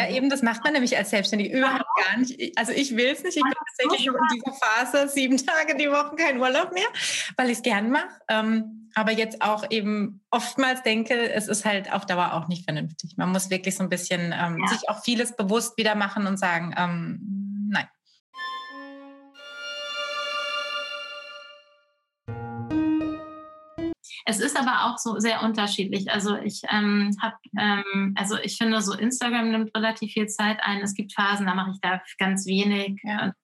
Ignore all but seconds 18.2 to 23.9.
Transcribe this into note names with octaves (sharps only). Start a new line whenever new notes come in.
C6 A6
C#4
D5 F6
A#2
D#4
D#5
E4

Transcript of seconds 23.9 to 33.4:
Es ist aber auch so sehr unterschiedlich. Also ich ähm, habe, ähm, also ich finde, so Instagram nimmt relativ viel Zeit ein. Es gibt Phasen, da mache ich da ganz wenig, ja.